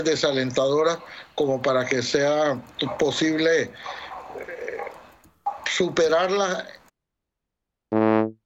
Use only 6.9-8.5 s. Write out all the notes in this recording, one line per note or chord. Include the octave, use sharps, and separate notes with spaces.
A2